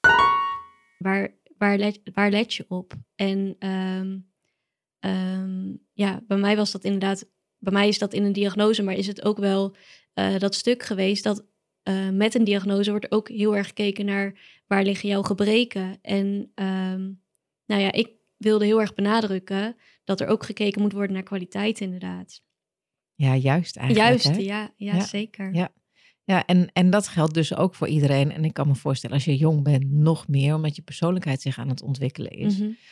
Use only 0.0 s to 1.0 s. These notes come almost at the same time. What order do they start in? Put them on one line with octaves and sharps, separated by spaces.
F#6 A#5 B5 C#6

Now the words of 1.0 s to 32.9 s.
Waar, waar, let, waar let je op? En um, um, ja, bij mij was dat inderdaad, bij mij is dat in een diagnose, maar is het ook wel uh, dat stuk geweest dat met een diagnose wordt ook heel erg gekeken naar waar liggen jouw gebreken en... Um, nou ja, ik wilde heel erg benadrukken dat er ook gekeken moet worden naar kwaliteit, inderdaad. Ja, juist eigenlijk. Juist, hè? ja, ja, ja, zeker. Ja, ja en, en dat geldt dus ook voor iedereen. En ik kan me voorstellen, als je jong bent, nog meer, omdat je persoonlijkheid zich aan het ontwikkelen is. Mm -hmm.